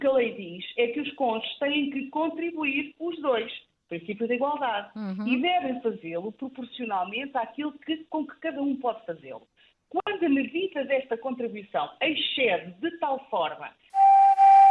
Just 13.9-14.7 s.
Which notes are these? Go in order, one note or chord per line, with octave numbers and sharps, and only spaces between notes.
G5
G5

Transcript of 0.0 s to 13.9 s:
o que a lei diz é que os cônjuges têm que contribuir os dois. Princípio da igualdade. Uhum. E devem fazê-lo proporcionalmente àquilo que, com que cada um pode fazê-lo. Quando a medida desta contribuição excede de tal forma